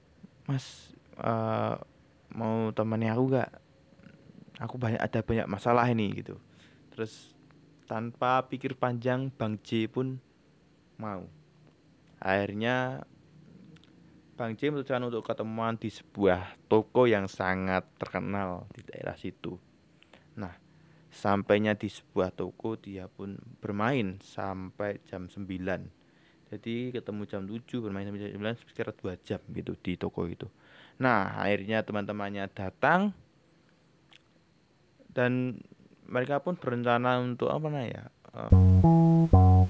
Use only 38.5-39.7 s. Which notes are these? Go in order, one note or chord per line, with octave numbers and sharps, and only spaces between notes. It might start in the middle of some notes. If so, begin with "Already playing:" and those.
F#2
E3
F#2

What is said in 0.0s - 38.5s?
mas uh, mau temannya aku gak aku banyak ada banyak masalah ini gitu. Terus tanpa pikir panjang Bang J pun mau. Akhirnya Bang J memutuskan untuk ketemuan di sebuah toko yang sangat terkenal di daerah situ. Nah sampainya di sebuah toko dia pun bermain sampai jam 9 jadi ketemu jam 7 bermain sampai jam 9 sekitar 2 jam gitu di toko itu. Nah akhirnya teman-temannya datang dan mereka pun berencana untuk apa namanya ya